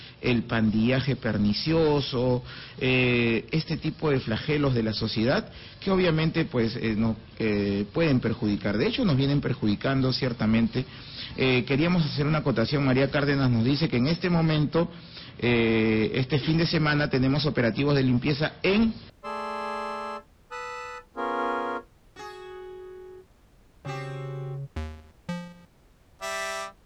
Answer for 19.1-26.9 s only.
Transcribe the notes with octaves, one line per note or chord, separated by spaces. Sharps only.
A3 G#4 D5 C6 E6
B4 A5 D#6 E6 F#6
B3 C#4 F4 G#4 A#4
F#4 G#4
C#3 C4 F#4 G4
D#2
F3
G3 E5 D6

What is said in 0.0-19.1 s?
el pandillaje pernicioso, este tipo de flagelos de la sociedad que obviamente pues no pueden perjudicar. De hecho nos vienen perjudicando ciertamente. queríamos hacer una acotación. María Cárdenas nos dice que en este momento eh, este fin de semana tenemos operativos de limpieza en